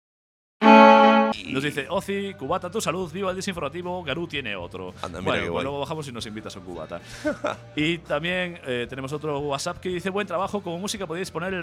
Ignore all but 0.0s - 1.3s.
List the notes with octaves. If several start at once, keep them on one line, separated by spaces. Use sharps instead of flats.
A3 C#4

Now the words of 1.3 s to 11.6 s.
Nos dice Ozi, Cubata, tu salud, viva el desinformativo, Garú tiene otro. Anda, mira bueno, pues luego bajamos y nos invitas a un cubata. y también eh, tenemos otro WhatsApp que dice: Buen trabajo, como música podéis poner el